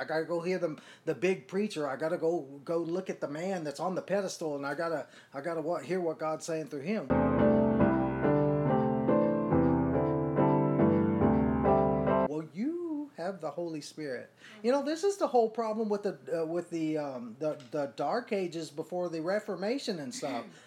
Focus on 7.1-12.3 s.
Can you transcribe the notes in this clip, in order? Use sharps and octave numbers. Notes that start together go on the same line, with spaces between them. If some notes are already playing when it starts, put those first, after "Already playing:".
Already playing: E2 C3 A3 D4 C5
C2 C3 A3 D4
C2 C3 G3 E4
D3 G3 D4
C3 A3 C4 G4
E3 A3 D4 C5
E2 C3 E3
D3 C4 E4
D3 G3 C4 E4 A4
G2 E3 A3
D2 C3 A3
D3 G3 C4 G4 E5
G3 C4 A4 C5 E5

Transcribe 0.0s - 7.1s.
I got to go hear the the big preacher. I got to go go look at the man that's on the pedestal and I got to I got to what hear what God's saying through him.